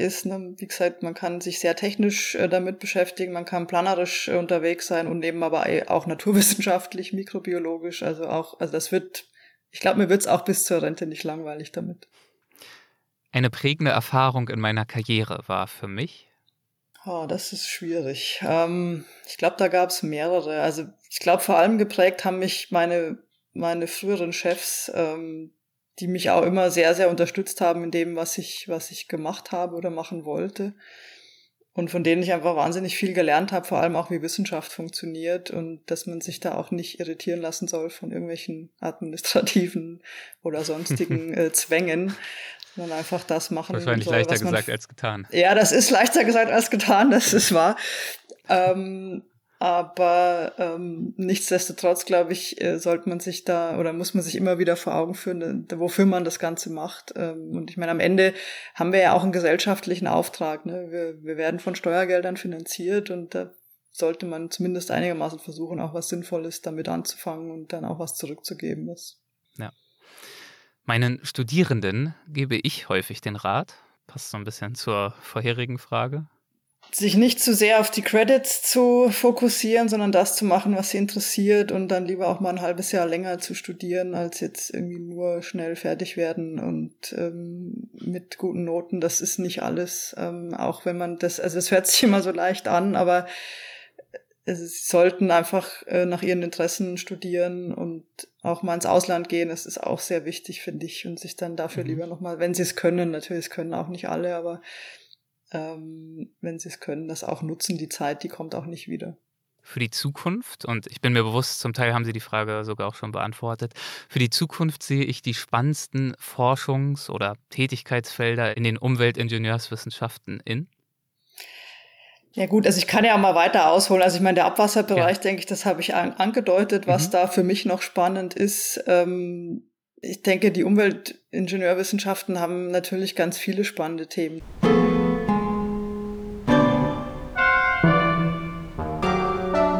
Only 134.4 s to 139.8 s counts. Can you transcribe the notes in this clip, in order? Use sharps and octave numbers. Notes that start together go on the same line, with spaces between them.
F3 A3 B3 G#4 A4
G#3
D2 B2 D4 D#4 C5 D5
C5 F5 F#5
E3 D5
D#2
F#3 G4 F5 D6
D4 E5